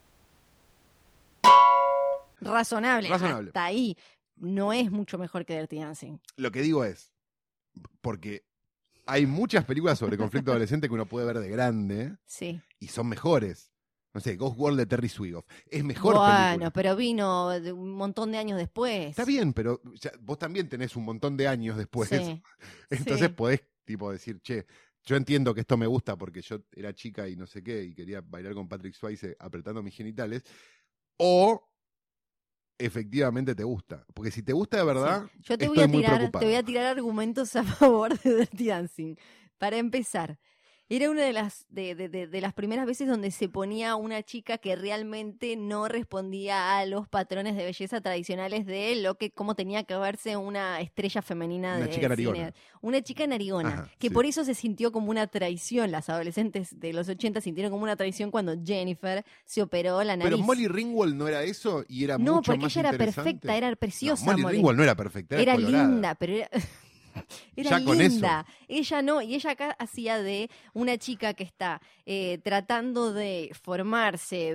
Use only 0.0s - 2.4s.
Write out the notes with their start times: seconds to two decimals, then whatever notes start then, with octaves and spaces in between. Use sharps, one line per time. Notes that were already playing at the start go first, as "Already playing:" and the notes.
1.44 C#5 F5 B5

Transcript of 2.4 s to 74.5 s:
Razonable. Razonable. Hasta ahí. No es mucho mejor que Dirty Dancing. Lo que digo es, porque hay muchas películas sobre conflicto adolescente que uno puede ver de grande Sí. y son mejores. No sé, Ghost World de Terry Swigoff. Es mejor bueno, película. pero vino un montón de años después. Está bien, pero ya- vos también tenés un montón de años después. Sí. Entonces Sí. podés, tipo, decir, che, yo entiendo que esto me gusta porque yo era chica y no sé qué, y quería bailar con Patrick Swayze apretando mis genitales. O efectivamente te gusta. Porque si te gusta de verdad, Sí. Yo te estoy voy, a muy tirar, te voy a tirar argumentos a favor de Dirty Dancing. Para empezar, Era una de las, de, de- de- de las primeras veces donde se ponía una chica que realmente no respondía a los patrones de belleza tradicionales de lo que, cómo tenía que verse una estrella femenina Una de chica narigona. cine. Una chica narigona. Ajá, que sí. por eso se sintió como una traición. Las adolescentes de los 80 sintieron como una traición cuando Jennifer se operó la nariz. Pero Molly Ringwald no era eso y era no, mucho porque más ella era perfecta, era preciosa. No, Molly, Molly. Ringwald no era perfecta, era, era linda, pero era, era Ya con linda. Ella no, y ella acá hacía de una chica que está eh, tratando de formarse,